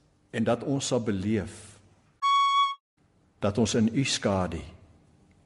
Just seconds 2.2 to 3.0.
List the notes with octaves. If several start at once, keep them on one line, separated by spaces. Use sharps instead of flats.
C#6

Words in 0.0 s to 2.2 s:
en dat ons sal beleef